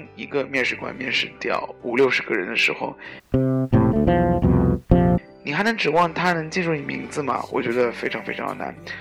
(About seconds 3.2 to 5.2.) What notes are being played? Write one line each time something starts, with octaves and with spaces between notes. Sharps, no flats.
C3
E1 A2 C3
D2 A3
B1 E2 F3
C2 F2 B2
A#1 F2 C3 F3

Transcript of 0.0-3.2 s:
一个面试官面试掉五六十个人的时候，